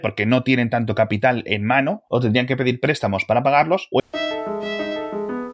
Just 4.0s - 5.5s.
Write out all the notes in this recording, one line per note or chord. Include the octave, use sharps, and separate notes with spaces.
D#4 E5
A4
G#3
G#3 E5
D#4
A4
G#3
B3